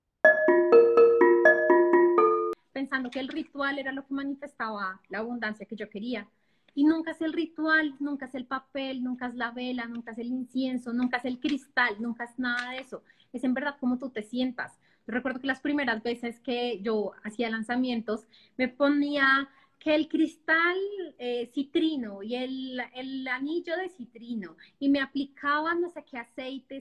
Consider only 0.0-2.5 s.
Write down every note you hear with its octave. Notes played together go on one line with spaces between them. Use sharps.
D#5
F4
A#4
A#4
F4
D#5
F4
F4
A4